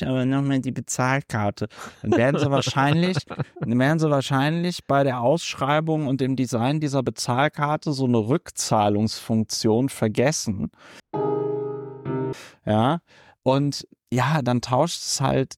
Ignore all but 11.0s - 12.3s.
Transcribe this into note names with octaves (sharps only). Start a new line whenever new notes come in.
C3 D#3 G#4
C3 D#3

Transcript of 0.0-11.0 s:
aber noch mal die Bezahlkarte. Dann werden sie wahrscheinlich, dann werden sie wahrscheinlich bei der Ausschreibung und dem Design dieser Bezahlkarte so eine Rückzahlungsfunktion vergessen.